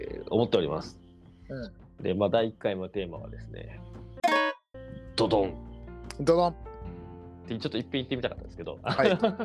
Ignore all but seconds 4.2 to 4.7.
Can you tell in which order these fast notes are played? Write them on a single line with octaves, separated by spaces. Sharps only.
F4 D#4 C#5 B4